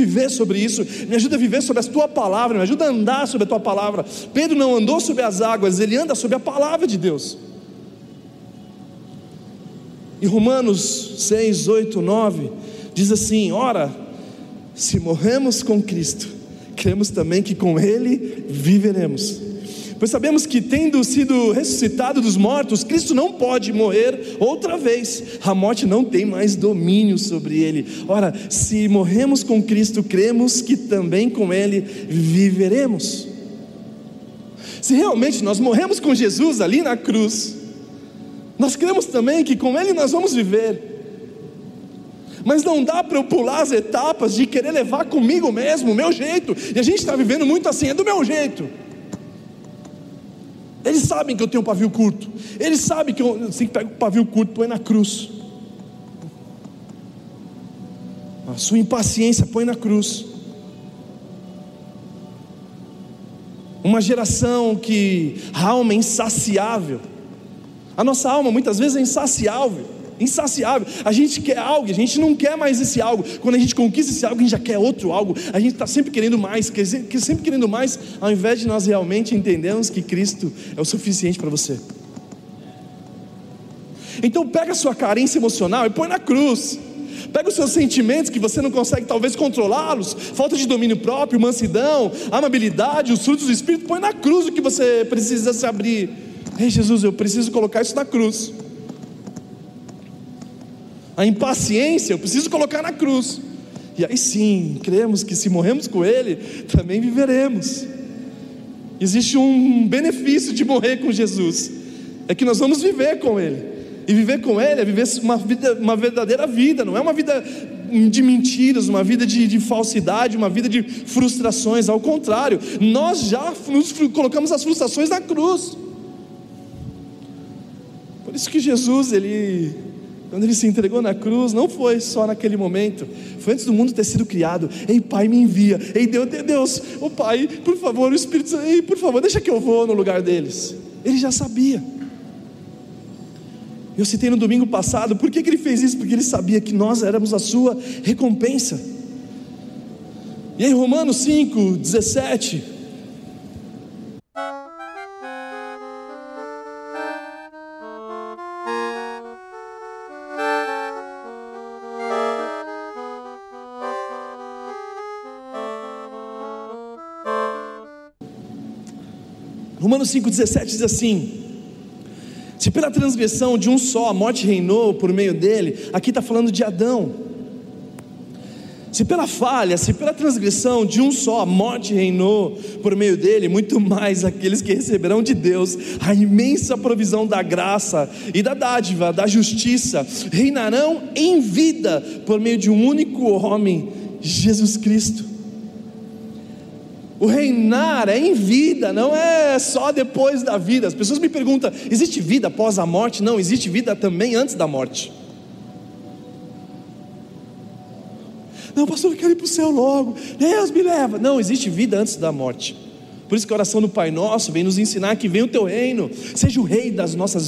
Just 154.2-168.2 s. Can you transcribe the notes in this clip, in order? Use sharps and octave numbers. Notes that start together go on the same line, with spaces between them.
C#4 E5 F#5
E4
G5
G#5
G4 F5 G5
C4 F#5 G#5
G#4
C4
D4
A4
D4
D#4 G5 A5
D#4
D#4
A3
F4
F4
A#3 G#5 A#5
F#4
F#4
A4
F#4
D4
A4 G5 A5
C#4
F#4
A#3
G4
A#3
F5
G#4 D5 E5
D#4
G#4
B3
G4
B3
G4 C5 D5
B3
G4
G#4
G#4
C4
A3 D5 E5
C4
A3
C#4
A#3
E4
A3 C5 D5
D4
D4